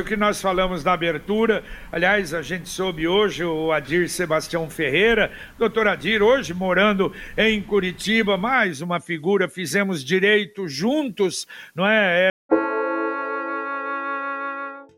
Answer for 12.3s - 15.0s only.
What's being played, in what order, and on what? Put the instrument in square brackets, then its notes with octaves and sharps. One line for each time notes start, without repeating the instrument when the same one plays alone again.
[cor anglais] C#4 [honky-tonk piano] E4 A4 C5